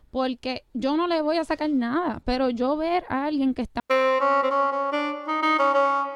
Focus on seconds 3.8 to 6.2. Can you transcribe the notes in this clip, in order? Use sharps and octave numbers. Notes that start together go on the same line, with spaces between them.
C4
C#4
C4
C#4
C#4
D4
D#4
D#4
C#4
C#4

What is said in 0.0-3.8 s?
Porque yo no le voy a sacar nada, pero yo ver a alguien que está